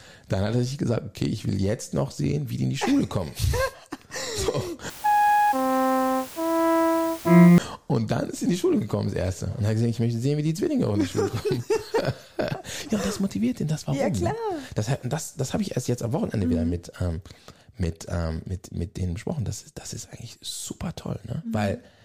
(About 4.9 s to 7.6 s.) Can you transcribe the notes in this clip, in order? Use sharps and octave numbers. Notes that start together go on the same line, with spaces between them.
G#5
C4
E4
F3 E4